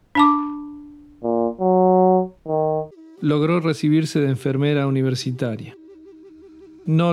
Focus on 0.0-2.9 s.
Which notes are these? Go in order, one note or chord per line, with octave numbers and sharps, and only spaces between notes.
D4 A5 D6
A#2
F#3
D#3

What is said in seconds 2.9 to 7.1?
logró recibirse de enfermera universitaria. No